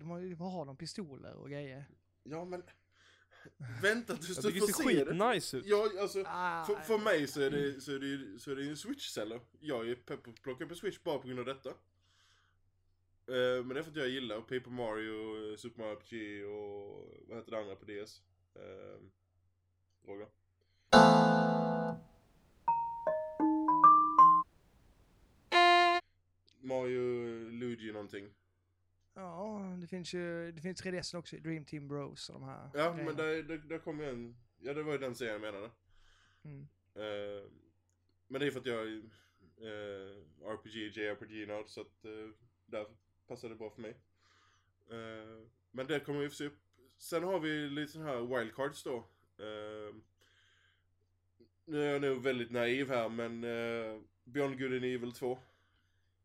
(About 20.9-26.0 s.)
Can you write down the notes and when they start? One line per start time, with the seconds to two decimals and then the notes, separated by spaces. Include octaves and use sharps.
20.93 E3 F3 A3 B3
22.68 A#5
23.07 D#5
23.40 D#4
23.68 B5
23.84 D6
24.19 C6
25.52 F4